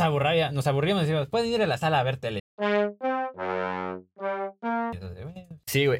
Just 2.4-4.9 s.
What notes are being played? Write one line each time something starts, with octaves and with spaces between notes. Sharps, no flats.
G#3
C4
F#2
G3
A#3